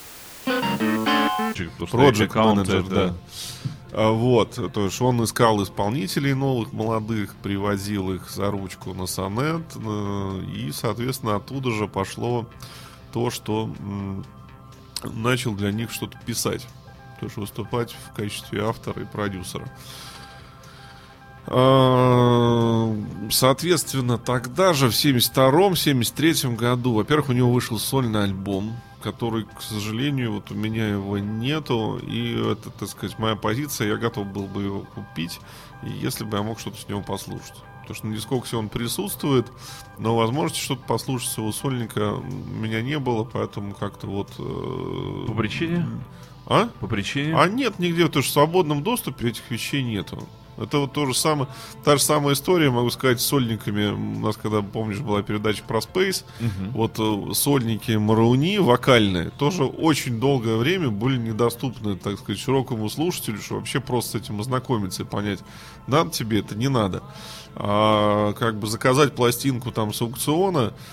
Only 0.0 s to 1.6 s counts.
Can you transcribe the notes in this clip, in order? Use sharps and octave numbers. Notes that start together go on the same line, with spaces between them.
C4 B4
C#2 F#2 A#5
A2 A3 D#4
A3 C#4 D4 F#5 G#5 C6
A3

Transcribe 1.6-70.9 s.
project, Project менеджер, это- да. А, Вот, то есть он искал исполнителей новых, молодых, привозил их за ручку на сонет, э, и, соответственно, оттуда же пошло то, что начал для них что-то писать, то есть выступать в качестве автора и продюсера. А, Соответственно, тогда же, в 72-73 году, во-первых, у него вышел сольный альбом, который, к сожалению, вот у меня его нету, и это, так сказать, моя позиция, я готов был бы его купить, если бы я мог что-то с него послушать. Потому что на дискоксе он присутствует, но возможности что-то послушать с его сольника у меня не было, поэтому как-то вот... э, По причине? А? По причине? А нет нигде, потому что в свободном доступе этих вещей нету. Это вот то же самое, та же самая история, могу сказать, с сольниками. У нас, когда, помнишь, была передача про Space, Мгм. вот э, сольники Марауни, вокальные, тоже очень долгое время были недоступны, так сказать, широкому слушателю, что вообще просто с этим ознакомиться и понять, надо тебе это, не надо. А как бы заказать пластинку там с аукциона,